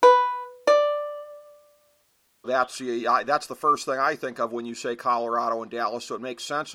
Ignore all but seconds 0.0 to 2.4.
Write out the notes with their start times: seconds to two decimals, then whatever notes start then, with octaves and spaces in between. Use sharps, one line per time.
0.03 B4
0.67 D5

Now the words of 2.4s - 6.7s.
that's the I, that's the first thing I think of when you say Colorado and Dallas. So it makes sense